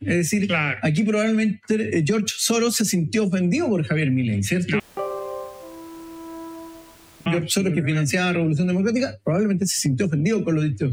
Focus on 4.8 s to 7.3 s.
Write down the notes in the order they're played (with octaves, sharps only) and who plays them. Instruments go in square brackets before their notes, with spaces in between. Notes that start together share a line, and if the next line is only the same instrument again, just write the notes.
[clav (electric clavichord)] G4 D5 [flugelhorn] C5
[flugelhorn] E4